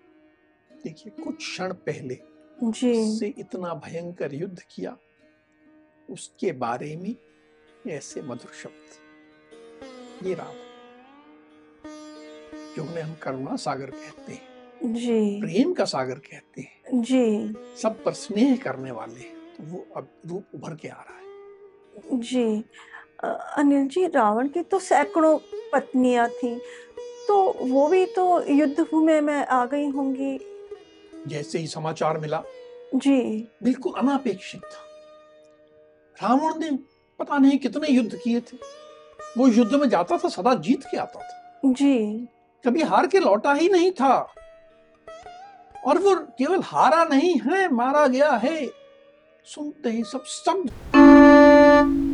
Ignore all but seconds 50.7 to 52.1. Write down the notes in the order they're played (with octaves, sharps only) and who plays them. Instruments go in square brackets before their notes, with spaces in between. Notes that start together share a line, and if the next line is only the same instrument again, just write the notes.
[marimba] C#4 E4 [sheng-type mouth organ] D4 D5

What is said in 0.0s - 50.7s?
देखिए कुछ क्षण पहले जी। से इतना भयंकर युद्ध किया उसके बारे में ऐसे मधुर शब्द। ये राम जो उन्हें हम करुणा सागर कहते हैं। जी। प्रेम का सागर कहते हैं। जी। सब पर स्नेह करने वाले तो वो अब रूप उभर के आ रहा है। जी। अनिल जी रावण की तो सैकड़ों पत्नियाँ थी तो वो भी तो युद्ध भूमि में आ गई होंगी। जैसे ही समाचार मिला जी। बिल्कुल अनापेक्षित था। रावण ने पता नहीं कितने युद्ध किए थे। वो युद्ध में जाता था सदा जीत के आता था। जी। कभी हार के लौटा ही नहीं था। और वो केवल हारा नहीं है मारा गया है। सुनते ही सब स्तब्ध